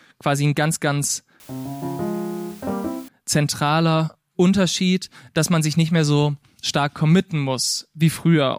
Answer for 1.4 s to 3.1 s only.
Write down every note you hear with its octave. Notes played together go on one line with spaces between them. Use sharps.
C3
C#3
C#3 F3
F3 G#3
C4
G3 A#3
C4 E4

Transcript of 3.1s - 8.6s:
zentraler Unterschied, dass man sich nicht mehr so stark committen muss wie früher.